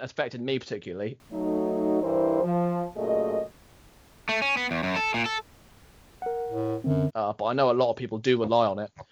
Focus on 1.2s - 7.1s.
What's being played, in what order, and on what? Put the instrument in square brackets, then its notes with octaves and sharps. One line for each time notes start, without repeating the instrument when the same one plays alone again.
[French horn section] F#3 A3 D#4
G2 E3 E4 A#4 C5
F3
F#2 A#2 A3 G#4 D#5
[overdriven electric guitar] A3
C#4
B3
E2
F#2
A4
A#2
A4
[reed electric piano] A#4 F#5
[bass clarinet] A2
[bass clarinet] F#2 [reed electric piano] D3 C4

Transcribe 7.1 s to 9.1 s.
Uh, but I know a lot of people do rely on it,